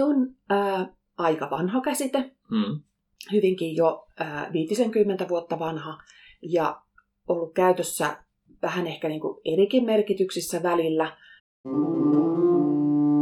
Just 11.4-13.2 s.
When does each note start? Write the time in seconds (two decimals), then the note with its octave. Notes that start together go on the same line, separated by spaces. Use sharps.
11.65 C3
11.73 D3
11.81 E3
11.94 C3
11.99 D3
12.12 D3
12.16 E3
12.34 F3
12.53 D3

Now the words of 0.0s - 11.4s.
on ää, aika vanha käsite, hmm. hyvinkin jo ää, 50 vuotta vanha, ja ollut käytössä vähän ehkä niin kuin erikin merkityksissä välillä,